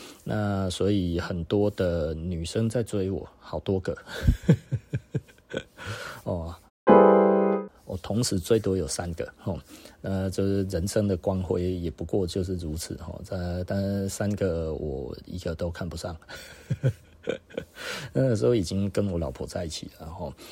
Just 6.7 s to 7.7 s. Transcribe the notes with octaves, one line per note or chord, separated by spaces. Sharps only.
G3 E4 G#4 A4 B4 C5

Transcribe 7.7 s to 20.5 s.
我同时最多有三个哈，呃，就是人生的光辉也不过就是如此哈。在但三个我一个都看不上。呵呵那个时候已经跟我老婆在一起了，哈。